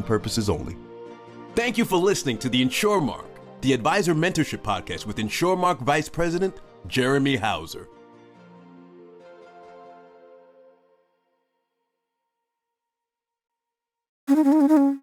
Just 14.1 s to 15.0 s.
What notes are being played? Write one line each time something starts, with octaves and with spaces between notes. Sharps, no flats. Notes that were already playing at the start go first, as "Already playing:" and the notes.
C#4
D#4
C#4
D#4
C#4
D#4
C#4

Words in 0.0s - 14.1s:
purposes only. Thank you for listening to the InsurMark, the advisor mentorship podcast with InsurMark Vice President Jeremy Houser.